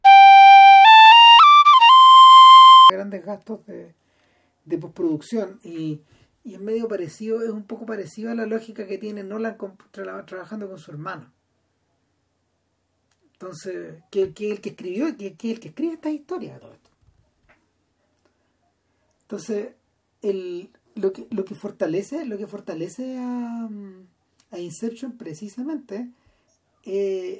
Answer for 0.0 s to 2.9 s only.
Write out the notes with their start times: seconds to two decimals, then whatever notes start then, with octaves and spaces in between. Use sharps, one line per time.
0.05 G5
0.85 A5
1.12 A#5
1.39 E6
1.43 D6
1.65 D6
1.73 C6
1.80 A#5
1.89 C6